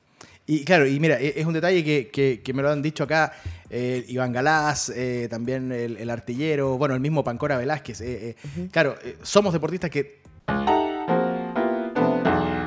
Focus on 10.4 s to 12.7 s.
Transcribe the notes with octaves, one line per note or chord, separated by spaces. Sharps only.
C#2
D#4 G4 A4 E5 F#5 A#5
F3 A#3 C4 F#4 G#4
A#3 B3 E4 F4 G4
C3 F3 A3 B3 D4
B1 E2 F#5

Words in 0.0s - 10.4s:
Y claro, y mira, e-, es un detalle que, que, me lo han dicho acá eh, Iván Galás, eh, también el, artillero, bueno, el mismo Pancora Velázquez. Eh, claro, somos deportistas que